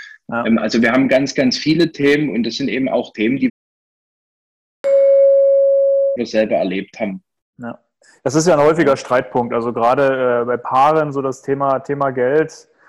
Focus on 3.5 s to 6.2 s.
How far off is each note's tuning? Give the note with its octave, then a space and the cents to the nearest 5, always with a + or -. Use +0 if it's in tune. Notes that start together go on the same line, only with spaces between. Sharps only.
C#5 -10